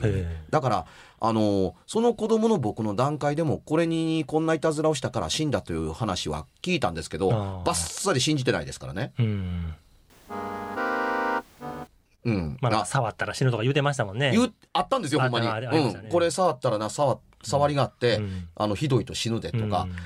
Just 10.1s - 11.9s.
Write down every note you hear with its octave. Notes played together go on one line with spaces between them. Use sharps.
G2 G#3 A#3 G#4
A#3 C4 D#4 G4 A#4 B4
D#2 D3 B3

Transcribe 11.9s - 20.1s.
うん。まあ、あ触ったら死ぬとか言うてましたもんね。言う、あったんですよ、あほんまに。うん。これ触ったらな、触、触りがあって、うんあの、ひどいと死ぬでとか、